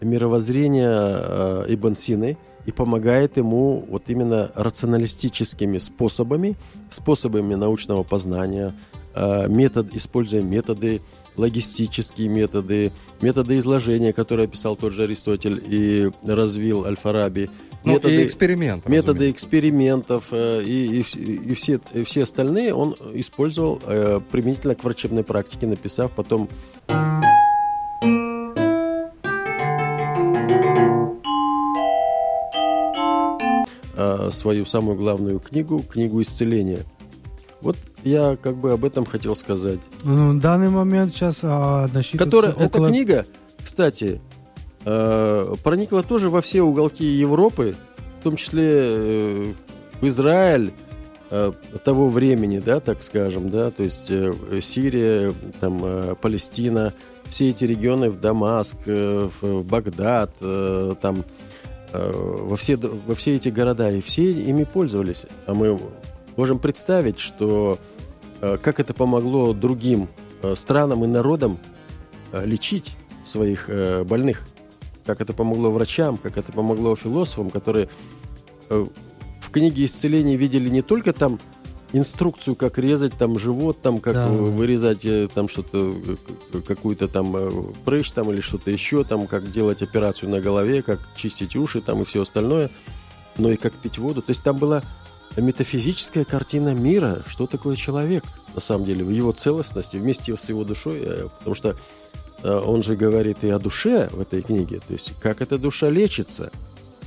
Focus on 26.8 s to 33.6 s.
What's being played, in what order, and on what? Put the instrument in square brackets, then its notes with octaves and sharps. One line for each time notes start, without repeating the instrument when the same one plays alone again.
[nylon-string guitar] D#3
G#5
A#3
E4
[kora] G4
A4
D3
A4
D3
F3
A#2
B2
D3
A#2
[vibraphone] D4 G#5 C6
B4 E5 F5 G5
D#4 B4 E5 F5 G5
D4 E4 C#5 F5 A5 C6
A#3 C4 A4 F5 G5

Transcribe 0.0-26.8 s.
мировоззрения э, Ибн Сины и помогает ему вот именно рационалистическими способами, способами научного познания, э, метод, используя методы, логистические методы, методы изложения, которые описал тот же Аристотель и развил Аль-Фараби, Ну, методы, и эксперимент. методы разумеется. экспериментов э, и, и, и все, и все остальные он использовал э, применительно к врачебной практике, написав потом